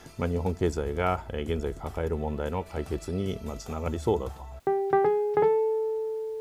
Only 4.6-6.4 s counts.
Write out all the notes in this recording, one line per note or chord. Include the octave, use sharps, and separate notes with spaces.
G4
G4
G#4
G#4
A4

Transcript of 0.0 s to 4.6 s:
まあ、日本経済が現在抱える問題の解決にまあつながりそうだと、